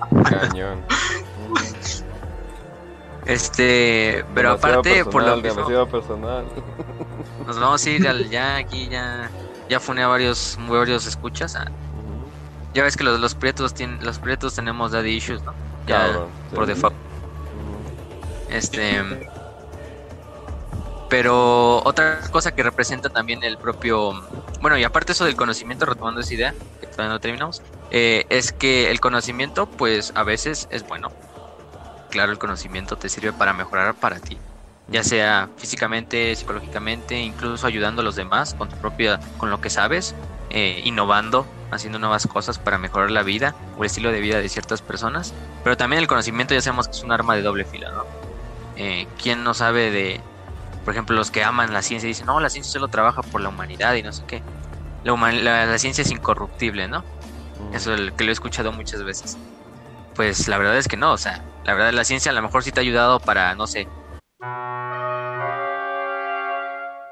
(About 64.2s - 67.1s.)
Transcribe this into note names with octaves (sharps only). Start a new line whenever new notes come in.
B2 F#4
D#5
C#4 G4 C#5 F5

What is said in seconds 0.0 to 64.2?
Cañón. Este, pero aparte, por lo demasiado personal. Nos vamos a ir al, ya aquí, ya, ya fune a varios, varios escuchas. Ah. Ya ves que los, los prietos tienen, los prietos tenemos daddy issues, ¿no? Ya, por default. Este, pero otra cosa que representa también el propio, bueno, y aparte eso del conocimiento, retomando esa idea, que todavía no terminamos, eh, es que el conocimiento, pues a veces es bueno, claro, el conocimiento te sirve para mejorar para ti, ya sea físicamente, psicológicamente, incluso ayudando a los demás con tu propia, con lo que sabes, eh, innovando, haciendo nuevas cosas para mejorar la vida o el estilo de vida de ciertas personas. Pero también el conocimiento ya sabemos que es un arma de doble fila, ¿no? Eh, ¿Quién no sabe de, por ejemplo, los que aman la ciencia y dicen, no, la ciencia solo trabaja por la humanidad y no sé qué? La, la, ciencia es incorruptible, ¿no? Eso es el que lo he escuchado muchas veces. Pues la verdad es que no, o sea, la verdad la ciencia a lo mejor sí te ha ayudado para, no sé,